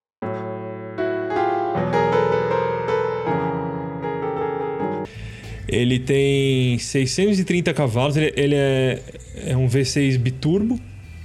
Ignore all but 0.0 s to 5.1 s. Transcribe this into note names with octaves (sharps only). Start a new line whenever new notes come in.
A2 F#3
E4 F#4
G#4
F4 G4
E2 B2 F#3
G#4 A#4
A4 B4
A4 B4
A#4 C5
A4 B4
F2 C#3 E3 G#4 A#4
G#4 A#4
G4 A4
A4
G#4 A#4
G#4 A#4
G2 D#3 F#3 G#4 A#4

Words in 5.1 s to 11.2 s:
Ele tem 630 cavalos, ele, ele é, é um V6 biturbo,